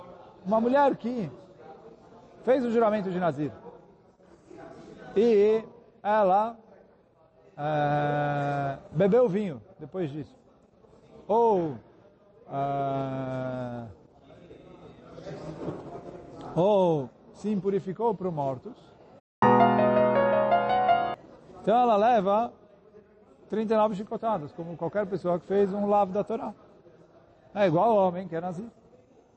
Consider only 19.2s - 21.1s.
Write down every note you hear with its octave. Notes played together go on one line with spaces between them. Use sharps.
B2 G#3 B3 A#5
F5
D#5
D#5
C#5
D#5
F5
F#5
F5